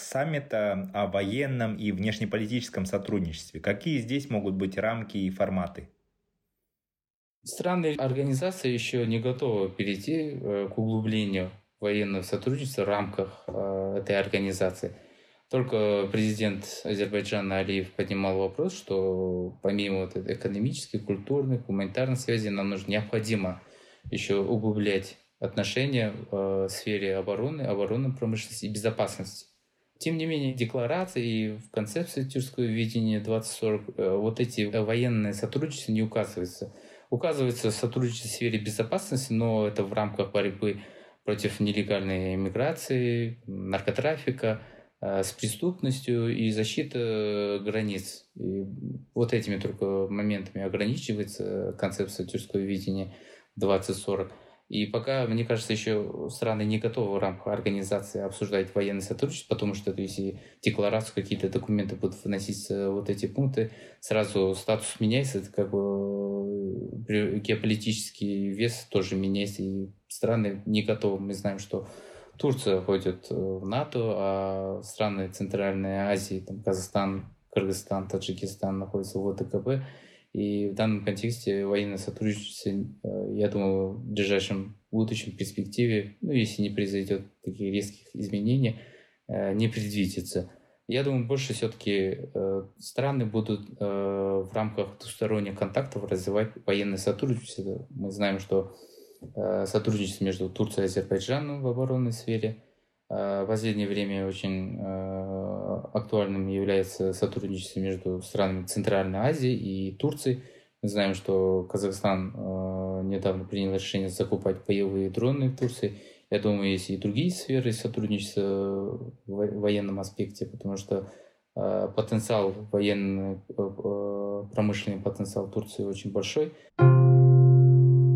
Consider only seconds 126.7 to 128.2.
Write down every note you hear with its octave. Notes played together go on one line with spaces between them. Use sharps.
C3 F4